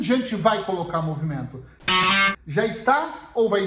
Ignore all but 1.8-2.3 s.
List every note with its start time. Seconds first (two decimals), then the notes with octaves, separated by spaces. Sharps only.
1.89 F#3
2.03 F#3
2.10 G3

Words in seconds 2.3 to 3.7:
Já está ou vai